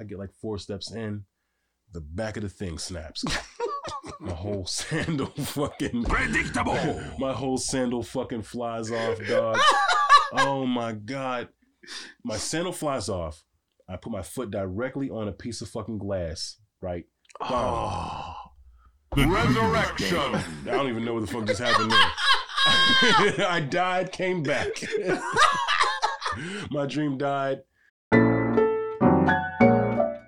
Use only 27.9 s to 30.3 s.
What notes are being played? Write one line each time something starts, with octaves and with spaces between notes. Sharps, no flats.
A#1 C#4 E4 A4 A6 B6
A4
F2 D#3 F#3 G3
F#5 A5 F#6 G#6
A#1 G#3 A#3 C#5 F#5 C#7
D5 E5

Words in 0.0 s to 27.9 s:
I get like four steps in. The back of the thing snaps. My whole sandal fucking Predictable. my whole sandal fucking flies off, dog. oh my god. My sandal flies off. I put my foot directly on a piece of fucking glass, right? Oh, the Resurrection. I don't even know what the fuck just happened there. I died, came back. My dream died.